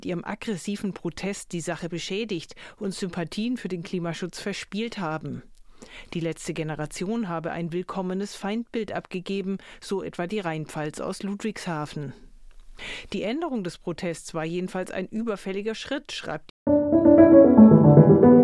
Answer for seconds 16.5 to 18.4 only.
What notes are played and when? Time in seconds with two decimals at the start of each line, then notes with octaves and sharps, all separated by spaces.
16.67 D4
16.92 E4
17.05 D4
17.18 E4
17.32 C#4
17.44 B3
17.57 A3
17.71 E3
17.84 D3
17.97 E3
18.09 G3
18.23 B3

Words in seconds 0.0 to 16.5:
ihrem aggressiven Protest die Sache beschädigt und Sympathien für den Klimaschutz verspielt haben. Die letzte Generation habe ein willkommenes Feindbild abgegeben, so etwa die Rheinpfalz aus Ludwigshafen. Die Änderung des Protests war jedenfalls ein überfälliger Schritt, schreibt